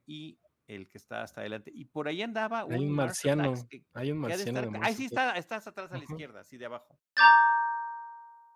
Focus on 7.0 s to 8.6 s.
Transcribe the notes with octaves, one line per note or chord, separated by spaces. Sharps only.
A#5 D6 G6 A6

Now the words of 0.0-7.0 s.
y el que está hasta adelante. Y por ahí andaba un, hay un marciano. hay un marciano. ahí sí está, estás atrás a la izquierda, así de abajo.